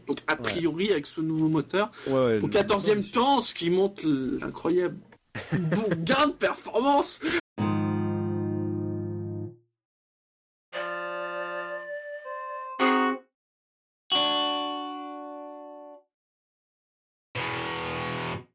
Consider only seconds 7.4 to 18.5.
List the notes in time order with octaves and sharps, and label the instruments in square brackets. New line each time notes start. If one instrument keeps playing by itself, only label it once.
[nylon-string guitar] G#2 D3 D#3 F3
[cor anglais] F3 [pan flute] D5
[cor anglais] C5
[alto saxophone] C4 [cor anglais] D#4 [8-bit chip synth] F#4 [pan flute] G#4
[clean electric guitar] D4 F#4
[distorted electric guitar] E2 B2